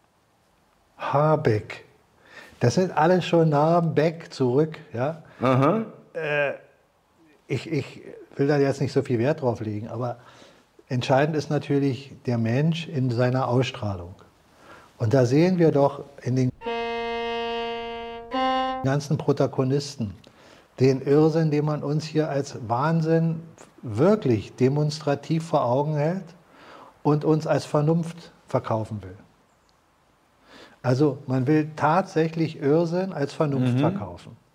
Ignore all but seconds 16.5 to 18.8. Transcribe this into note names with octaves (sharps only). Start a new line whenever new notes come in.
A#3
C4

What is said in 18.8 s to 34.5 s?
ganzen Protagonisten den Irrsinn, den man uns hier als Wahnsinn wirklich demonstrativ vor Augen hält und uns als Vernunft verkaufen will. Also man will tatsächlich Irrsinn als Vernunft mhm. verkaufen